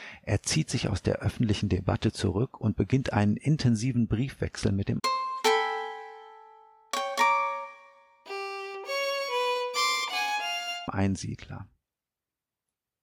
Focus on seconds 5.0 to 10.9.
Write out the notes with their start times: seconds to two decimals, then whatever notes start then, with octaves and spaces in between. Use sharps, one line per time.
5.04 C5
5.44 A4 G5 G#5 B5
6.93 C#5 G5
7.17 C#5 A#5 D6
8.27 G4
8.85 C#5 C#6
9.30 B4
9.74 C6 D6
10.10 F#5 G#5
10.40 F5